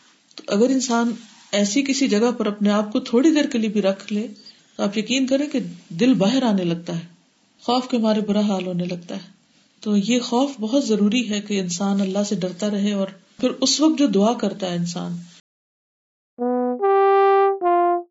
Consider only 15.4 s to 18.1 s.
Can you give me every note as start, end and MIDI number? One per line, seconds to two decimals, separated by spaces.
16.40 16.73 59
16.82 17.53 67
17.62 17.97 65